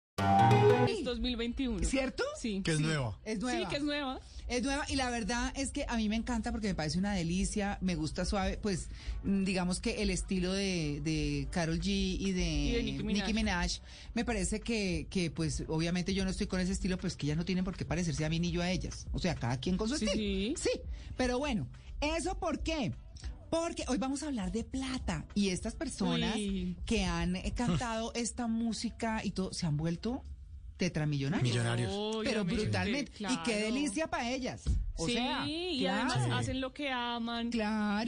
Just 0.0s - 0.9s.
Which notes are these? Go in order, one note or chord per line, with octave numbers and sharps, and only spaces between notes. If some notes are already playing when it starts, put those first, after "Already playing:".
G2
A#2
G#4
B3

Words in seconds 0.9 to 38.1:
es 2021. ¿Cierto? Sí. Que es Sí, nueva. Es nueva. Sí, que es nueva. Es nueva y la verdad es que a mí me encanta porque me parece una delicia, me gusta suave, pues mm, digamos que el estilo de, de Carol G y de, Y de Nicki Minaj. Minaj, me parece que, que pues obviamente yo no estoy con ese estilo, pues que ellas no tienen por qué parecerse a mí ni yo a ellas. O sea, cada quien con su Sí, estilo. sí. Sí, pero bueno, ¿eso por qué? Porque hoy vamos a hablar de plata y estas personas Uy. que han eh, cantado esta música y todo se han vuelto tetramillonarios. Millonarios. Pero brutalmente. Y qué delicia para ellas. O sí, sea, y claro. además hacen lo que aman. Claro.